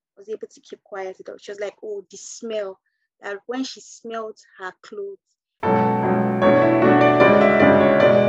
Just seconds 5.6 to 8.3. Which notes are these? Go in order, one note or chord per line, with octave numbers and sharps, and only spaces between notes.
C#2 B2 F#3 A4
C#2 B2 F#3
E2 B2 A3 D4 C#5
E4
E2 B2 A3 D4 F#4
D5
D2 C#3 G#3 D5
E5
D2 C#3 G#3 D5
C#5
E2 B2 G#3 D5